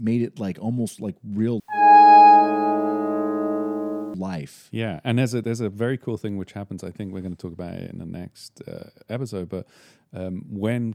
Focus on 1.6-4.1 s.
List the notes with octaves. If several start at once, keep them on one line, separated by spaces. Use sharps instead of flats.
A2 G#3 D#4 G#5